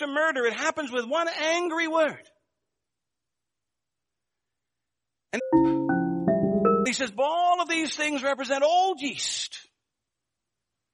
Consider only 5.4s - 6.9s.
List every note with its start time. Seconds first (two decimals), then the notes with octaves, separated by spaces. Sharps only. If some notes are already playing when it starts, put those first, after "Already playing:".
Already playing: C5
5.53 C#3 E4
5.89 F3 C#4
6.27 G3 E5
6.43 G3
6.52 G#3
6.65 A#4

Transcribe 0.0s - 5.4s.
to murder, it happens with one angry word. And